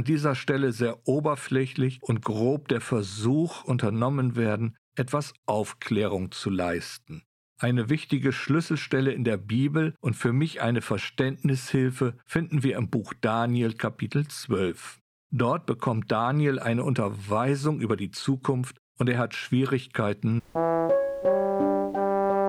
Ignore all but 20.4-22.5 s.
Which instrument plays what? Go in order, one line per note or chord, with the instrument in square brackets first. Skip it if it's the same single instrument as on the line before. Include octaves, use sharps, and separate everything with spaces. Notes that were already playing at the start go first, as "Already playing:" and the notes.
[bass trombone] E3 [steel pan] E4
[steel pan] C#5
[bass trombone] G3 [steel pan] C#5
[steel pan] D4
[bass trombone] G3 [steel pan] G5
[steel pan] D5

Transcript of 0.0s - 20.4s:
dieser Stelle sehr oberflächlich und grob der Versuch unternommen werden, etwas Aufklärung zu leisten eine wichtige Schlüsselstelle in der Bibel und für mich eine Verständnishilfe finden wir im Buch Daniel Kapitel 12. Dort bekommt Daniel eine Unterweisung über die Zukunft und er hat Schwierigkeiten